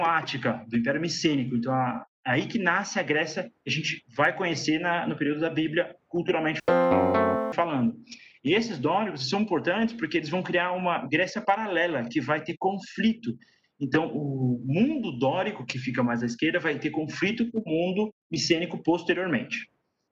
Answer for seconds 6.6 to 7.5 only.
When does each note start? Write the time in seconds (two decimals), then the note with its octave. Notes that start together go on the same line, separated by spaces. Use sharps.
6.68 F3 C4
6.91 F#2
7.14 A3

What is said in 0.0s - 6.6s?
ática, do Império Micênico. Então, a, aí que nasce a Grécia, a gente vai conhecer na, no período da Bíblia, culturalmente